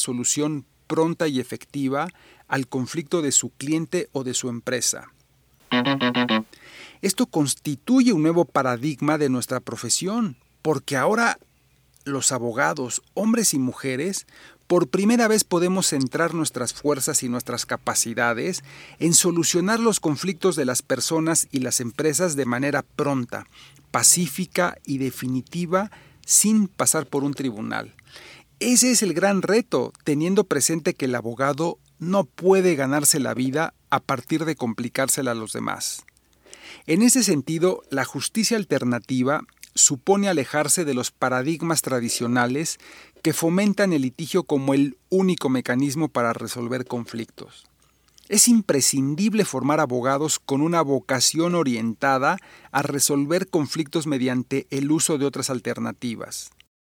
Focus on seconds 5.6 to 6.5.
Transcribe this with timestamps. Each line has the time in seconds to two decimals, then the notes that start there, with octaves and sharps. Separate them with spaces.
5.73 B2
5.86 C#3
6.02 B2
6.16 B2
6.30 A2